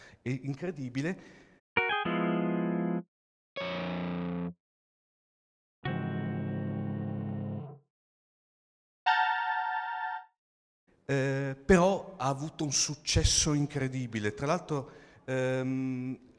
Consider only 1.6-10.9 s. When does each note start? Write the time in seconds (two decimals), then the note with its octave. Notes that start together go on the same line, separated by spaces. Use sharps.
1.77 F#4 A#4
1.89 G#4 G5 G#5
2.05 F3 G#3 B3 E4 F4
3.57 F2 C#5
5.85 G#2 C#3 E3 F3 C4 F#4
9.06 F#5 A5 A#5 F6 G6 A6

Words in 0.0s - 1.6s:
incredibile,